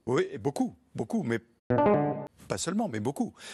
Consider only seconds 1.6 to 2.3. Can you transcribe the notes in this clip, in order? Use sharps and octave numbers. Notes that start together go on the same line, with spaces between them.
B2
D4
G#3
D3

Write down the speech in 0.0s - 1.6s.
Oui, beaucoup, beaucoup, mais